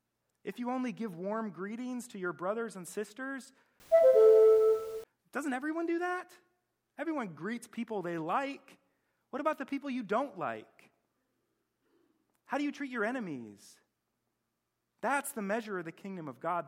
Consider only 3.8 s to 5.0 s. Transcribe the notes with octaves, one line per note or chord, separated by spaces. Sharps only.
E5
C5
A4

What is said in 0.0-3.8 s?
If you only give warm greetings to your brothers and sisters,